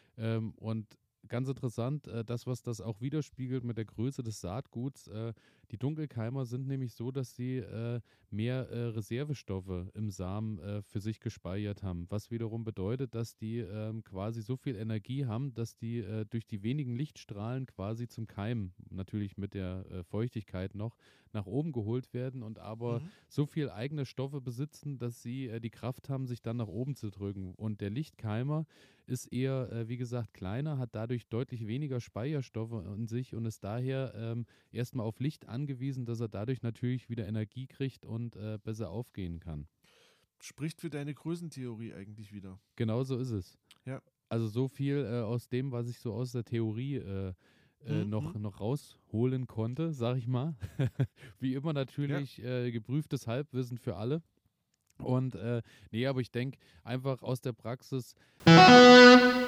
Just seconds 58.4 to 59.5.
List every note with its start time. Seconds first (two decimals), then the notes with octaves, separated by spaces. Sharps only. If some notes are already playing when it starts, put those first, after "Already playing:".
58.47 E3
58.58 F#4
58.68 B3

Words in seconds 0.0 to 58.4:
Ähm, und ganz interessant, äh, das, was das auch widerspiegelt mit der Größe des Saatguts. Äh, die Dunkelkeimer sind nämlich so, dass sie äh, mehr äh, Reservestoffe im Samen äh, für sich gespeichert haben, was wiederum bedeutet, dass die ähm, quasi so viel Energie haben, dass die äh, durch die wenigen Lichtstrahlen quasi zum Keim, natürlich mit der Feuchtigkeit noch, nach oben geholt werden und aber mhm. so viel eigene Stoffe besitzen, dass sie die Kraft haben, sich dann nach oben zu drücken. Und der Lichtkeimer ist eher, wie gesagt, kleiner, hat dadurch deutlich weniger Speicherstoffe in sich und ist daher ähm, erstmal auf Licht angewiesen, dass er dadurch natürlich wieder Energie kriegt und äh, besser aufgehen kann. Spricht für deine Größentheorie eigentlich wieder. Genau so ist es. Ja. Also so viel äh, aus dem, was ich so aus der Theorie äh, äh mhm. noch, noch rausholen konnte, sag ich mal. Wie immer natürlich ja. Äh, geprüftes Halbwissen für alle. Und äh, nee, aber ich denke einfach aus der Praxis,